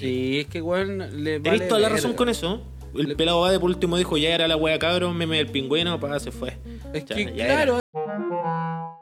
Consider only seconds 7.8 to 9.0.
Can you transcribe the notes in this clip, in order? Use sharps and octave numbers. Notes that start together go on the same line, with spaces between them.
D#3
G#3
F4
F3
E3